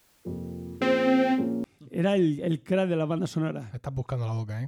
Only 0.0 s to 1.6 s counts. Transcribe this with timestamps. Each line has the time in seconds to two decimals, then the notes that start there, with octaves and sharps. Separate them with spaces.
0.25 F2 C3 F3 A#3
0.81 A#2 F3 A#3 C4 C#4 G#4
1.38 A#2 F3 A#3 C#4 G#4